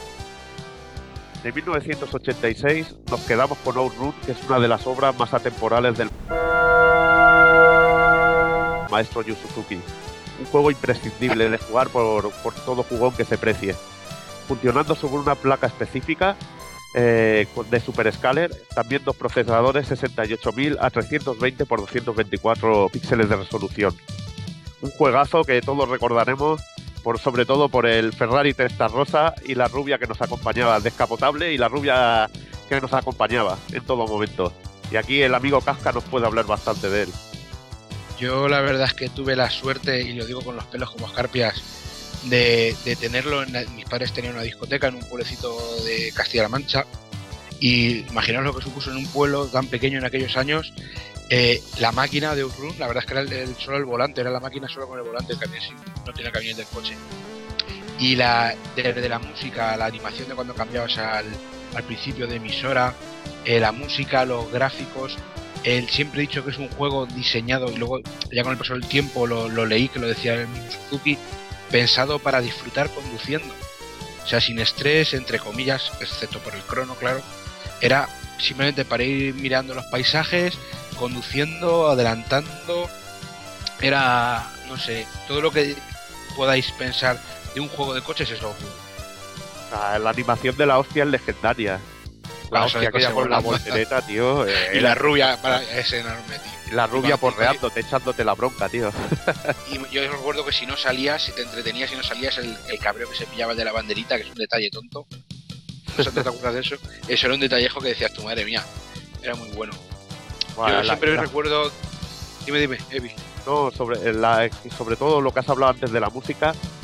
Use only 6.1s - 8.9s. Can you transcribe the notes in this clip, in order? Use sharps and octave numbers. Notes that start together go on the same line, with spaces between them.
E3 F5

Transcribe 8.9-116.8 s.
maestro Yu. Un juego imprescindible de jugar por, por todo jugón que se precie. Funcionando sobre una placa específica eh, de Super Scaler, también dos procesadores 68000 a 320 x 224 píxeles de resolución. Un juegazo que todos recordaremos por sobre todo por el Ferrari Testarossa y la rubia que nos acompañaba, descapotable y la rubia que nos acompañaba en todo momento. Y aquí el amigo Casca nos puede hablar bastante de él. Yo la verdad es que tuve la suerte, y lo digo con los pelos como escarpias, de, de tenerlo. En mis padres tenían una discoteca en un pueblecito de Castilla-La Mancha. Y imaginaos lo que supuso en un pueblo tan pequeño en aquellos años. eh, la máquina de Outrun, la verdad es que era el, el- solo el volante, era la máquina solo con el volante, el camión no tenía camión del coche. Y la, desde la música, la animación de cuando cambiabas al, al principio de emisora, eh, la música, los gráficos, él siempre he dicho que es un juego diseñado y luego ya con el paso del tiempo lo, lo leí que lo decía el mismo Suzuki pensado para disfrutar conduciendo. O sea, sin estrés, entre comillas, excepto por el crono, claro. Era simplemente para ir mirando los paisajes, conduciendo, adelantando. Era, no sé, todo lo que podáis pensar de un juego de coches es lo que Ah, La animación de la hostia es legendaria. La hostia aquella con la voltereta, tío. eh, Y la rubia para, es enorme, tío. La rubia porreándote, echándote la bronca, tío. Y yo recuerdo que si no salías, si te entretenías, si no salías, el, el cabreo que se pillaba de la banderita, que es un detalle tonto. ¿No se te acuerdas de eso? Eso era un detallejo que decías tu madre mía. Era muy bueno. Bueno, yo la- siempre la- recuerdo. Dime, dime, Evi. No, sobre, la, sobre todo lo que has hablado antes de la música,